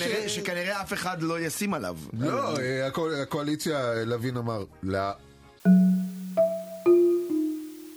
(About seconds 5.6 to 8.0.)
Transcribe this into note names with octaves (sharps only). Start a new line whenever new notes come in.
F#3
E5
F4
D#4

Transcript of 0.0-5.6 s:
הוא שכנראה, אף אחד לא ישים עליו. לא, אה, הקו- הקואליציה, לוין אמר, לא.